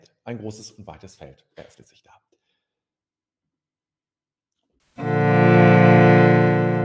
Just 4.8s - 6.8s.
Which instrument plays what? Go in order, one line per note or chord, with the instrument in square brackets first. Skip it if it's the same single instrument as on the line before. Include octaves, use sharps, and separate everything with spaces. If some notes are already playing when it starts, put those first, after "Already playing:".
[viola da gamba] A#2 D3 F3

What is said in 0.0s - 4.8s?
ein großes und weites Feld eröffnet sich da.